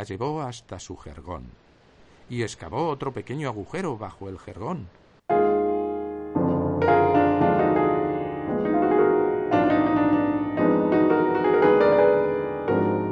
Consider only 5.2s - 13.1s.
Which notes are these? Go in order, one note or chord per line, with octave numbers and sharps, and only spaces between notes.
D#2 D#3 G#3 F4 G#4
F#1 F2 D3 F3
A#4
F4 G#4
D4 F4
D#2 D3 F3 G#3 D4 F4
D#4 F#4
F4 G#4
A#1 A#2 G#3 B3
D#4
F4
F#4
G#4
F#4 A#4
A#1 G#2 D#3 F#3 D4 F4
D4
D#4
D#4
D4
D4
F2 F3 G#3 B3 D4 D#4
D#4 F#4
F#4 A#4
F#4
G#4
A#4
D#2 D3 G#3 B3 G#4 B4
A#4 D5
D5
G#4 B4
G#1 G#2 F3 G#3 D4 F#4 A#4